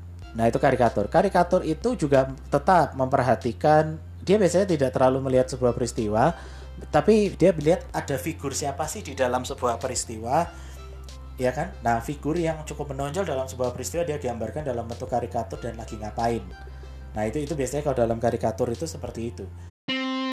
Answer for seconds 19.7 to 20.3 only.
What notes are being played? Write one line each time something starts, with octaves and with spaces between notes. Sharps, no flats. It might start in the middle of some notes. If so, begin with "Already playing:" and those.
C4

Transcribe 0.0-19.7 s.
Nah itu karikatur. Karikatur itu juga tetap memperhatikan dia biasanya tidak terlalu melihat sebuah peristiwa tapi dia melihat ada figur siapa sih di dalam sebuah peristiwa ya kan? Nah, figur yang cukup menonjol dalam sebuah peristiwa dia digambarkan dalam bentuk karikatur dan lagi ngapain. Nah, itu itu biasanya kalau dalam karikatur itu seperti itu.